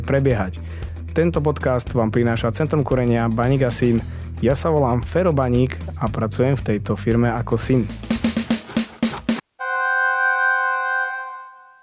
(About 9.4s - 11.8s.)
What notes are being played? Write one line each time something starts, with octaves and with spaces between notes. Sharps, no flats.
C5 F#5 G5